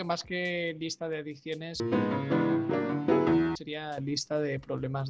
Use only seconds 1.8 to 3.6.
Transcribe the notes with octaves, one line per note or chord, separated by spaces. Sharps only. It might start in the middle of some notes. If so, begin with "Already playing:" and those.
Already playing: A#2
F3 G#3 B3 D#4
C#3
E3 G#3 B3 D4
A2
F#3 A#3 D4
D3
F#3 B3 E4 G#4
E2